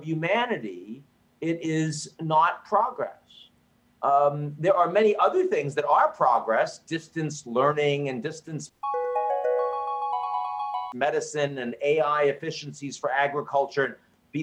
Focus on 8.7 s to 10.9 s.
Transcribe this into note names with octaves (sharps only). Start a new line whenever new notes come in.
G#5 C#6
B4
B4
D#5 G#5
C#5 F#5
B4 D#5
G#5 C#6
G#5 C#6
G#5 C#6
G#5 C#6
F#5 B5
G#5 C#6
F#5 B5
G#5 C#6
G#5 C#6
F#5 B5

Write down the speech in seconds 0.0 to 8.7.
humanity, it is not progress. Um, there are many other things that are progress distance learning and distance